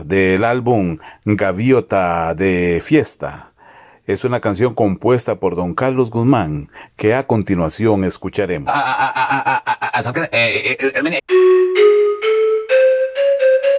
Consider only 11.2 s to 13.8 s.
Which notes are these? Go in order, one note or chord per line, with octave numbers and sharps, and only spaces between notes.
F#4
G#4
A4
C5
C#5
C5
C#5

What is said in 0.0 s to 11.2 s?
del álbum Gaviota de Fiesta. Es una canción compuesta por don Carlos Guzmán, que a continuación escucharemos. viene